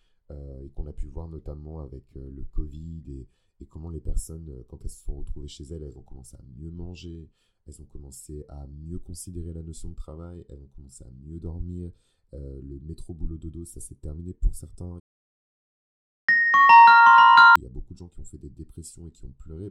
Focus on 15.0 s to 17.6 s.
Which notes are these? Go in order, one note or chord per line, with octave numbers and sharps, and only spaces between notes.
A#6
C#6
A#5
F6
C6
B5
F6